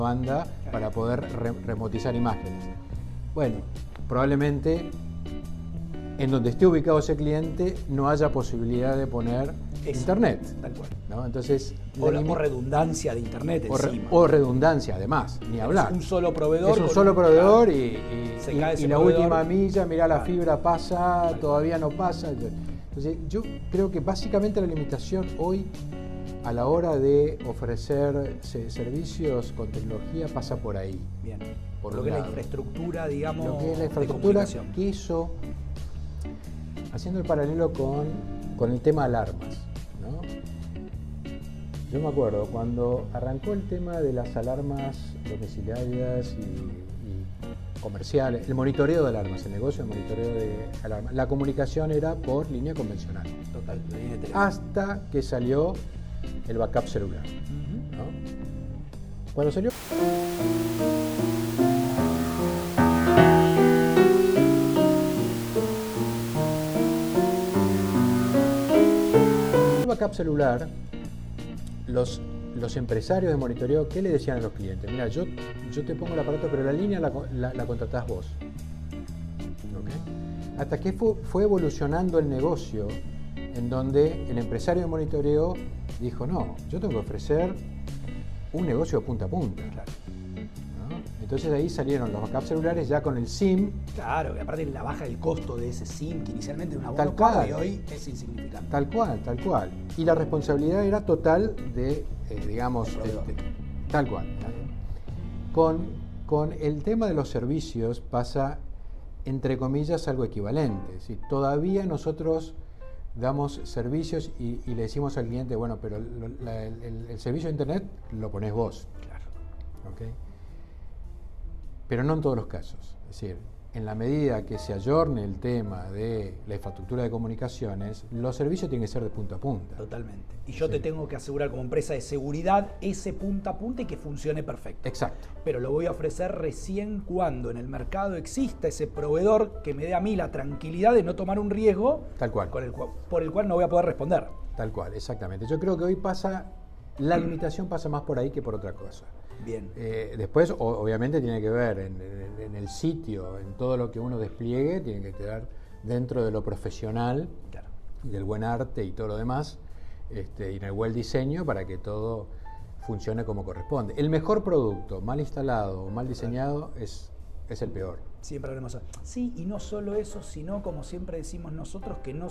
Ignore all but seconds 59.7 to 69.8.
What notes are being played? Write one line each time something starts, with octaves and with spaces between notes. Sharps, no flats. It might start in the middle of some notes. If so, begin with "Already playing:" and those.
E4
F3 F4
A#2 E4
A#3 D#4
A#2 E4
C3 F4
E2
F3
E2
F4
E3 F#4
B3 G4
G3 F#4
C#3 E4
F#3 D#4
A#2
A3
A#2
D#3 D#4
A#3 E4
F#3 F4
G2
B2
C#4
D#4
G#3 E4
C#2 A4
D3 B4